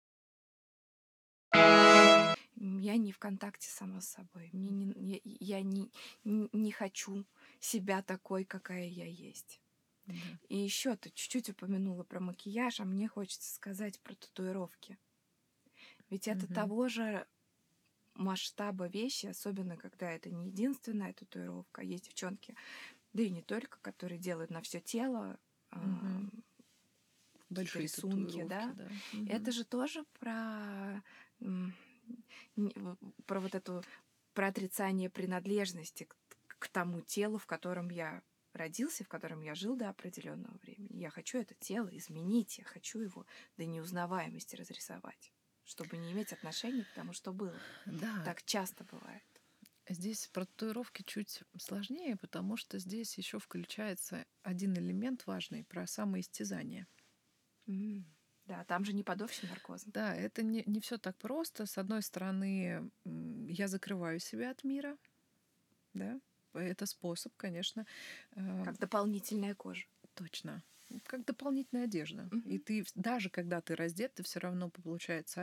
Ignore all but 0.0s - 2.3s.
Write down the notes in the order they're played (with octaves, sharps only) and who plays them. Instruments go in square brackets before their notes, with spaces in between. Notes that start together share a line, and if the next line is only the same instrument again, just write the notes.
[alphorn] E3 [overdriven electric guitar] G#3 [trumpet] E5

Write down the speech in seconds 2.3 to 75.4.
Я не в контакте сама с собой. Мне не, я, я не, не хочу себя такой, какая я есть. Да. И еще ты чуть-чуть упомянула про макияж, а мне хочется сказать про татуировки. Ведь это угу. того же масштаба вещи, особенно когда это не единственная татуировка, есть девчонки, да и не только, которые делают на все тело. Угу большие рисунки, да. да. Угу. Это же тоже про про вот эту про отрицание принадлежности к, к тому телу, в котором я родился, в котором я жил до определенного времени. Я хочу это тело изменить, я хочу его до неузнаваемости разрисовать, чтобы не иметь отношения к тому, что было. Да. Так часто бывает. Здесь про татуировки чуть сложнее, потому что здесь еще включается один элемент важный про самоистязание. Да, там же не подовщий наркоз. Да, это не, не все так просто. С одной стороны, я закрываю себя от мира, да, это способ, конечно. э, Как дополнительная кожа. Точно. Как дополнительная одежда. Мгм. И ты, даже когда ты раздет, ты все равно, получается,